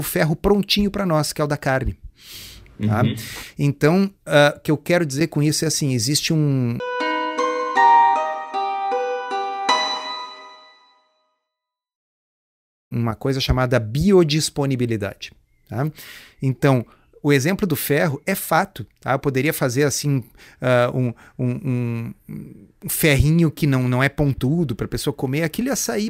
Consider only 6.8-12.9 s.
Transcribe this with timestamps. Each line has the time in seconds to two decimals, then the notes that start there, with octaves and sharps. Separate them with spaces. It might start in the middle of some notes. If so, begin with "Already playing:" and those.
Already playing: B4
7.00 D#4
7.38 B4 C6
7.76 G4 A#5
8.16 D#5
8.54 G4
8.91 B4
9.31 G4
9.69 D#5 B5